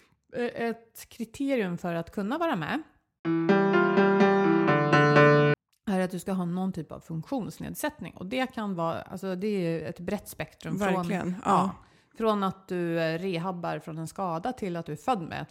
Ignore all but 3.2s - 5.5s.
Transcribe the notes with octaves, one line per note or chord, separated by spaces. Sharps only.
E3
G3
F4
G3
G3
E3
D3
D3
D3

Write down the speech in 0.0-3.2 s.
Eh, Ett kriterium för att kunna vara med